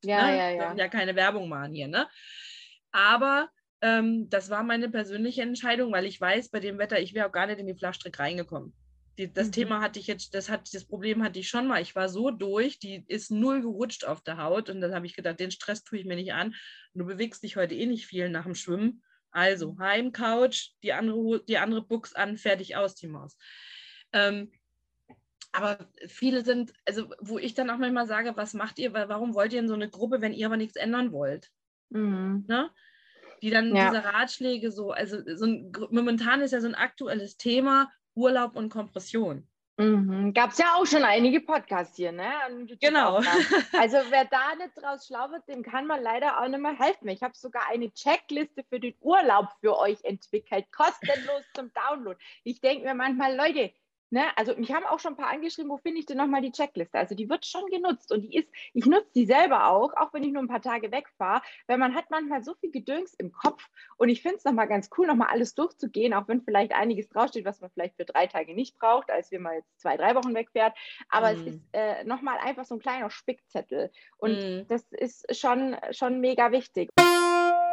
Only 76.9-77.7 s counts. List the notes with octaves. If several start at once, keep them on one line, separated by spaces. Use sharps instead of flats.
F4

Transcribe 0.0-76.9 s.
Ja, ne? ja, ja. ja keine Werbung machen hier, ne? Aber ähm, das war meine persönliche Entscheidung, weil ich weiß, bei dem Wetter, ich wäre auch gar nicht in die Flaschstrick reingekommen. Die, das mhm. Thema hatte ich jetzt, das hat das Problem hatte ich schon mal. Ich war so durch, die ist null gerutscht auf der Haut und dann habe ich gedacht, den Stress tue ich mir nicht an. du bewegst dich heute eh nicht viel nach dem Schwimmen. Also mhm. Heim, Couch, die andere, die andere Buchs an, fertig aus, die Maus. Ähm, aber viele sind, also wo ich dann auch manchmal sage, was macht ihr, warum wollt ihr in so eine Gruppe, wenn ihr aber nichts ändern wollt? Mhm. Ne? Die dann ja. diese Ratschläge so, also so ein, momentan ist ja so ein aktuelles Thema, Urlaub und Kompression. Mhm. Gab es ja auch schon einige Podcasts hier, ne? Genau. Also wer da nicht draus schlau wird, dem kann man leider auch nicht mehr helfen. Ich habe sogar eine Checkliste für den Urlaub für euch entwickelt, kostenlos zum Download. Ich denke mir manchmal, Leute, Ne? Also mich haben auch schon ein paar angeschrieben, wo finde ich denn nochmal die Checkliste? Also die wird schon genutzt und die ist, ich nutze die selber auch, auch wenn ich nur ein paar Tage wegfahre, weil man hat manchmal so viel Gedöns im Kopf und ich finde es nochmal ganz cool, nochmal alles durchzugehen, auch wenn vielleicht einiges draufsteht, was man vielleicht für drei Tage nicht braucht, als wenn man jetzt zwei, drei Wochen wegfährt. Aber mm. es ist äh, nochmal einfach so ein kleiner Spickzettel und mm. das ist schon, schon mega wichtig.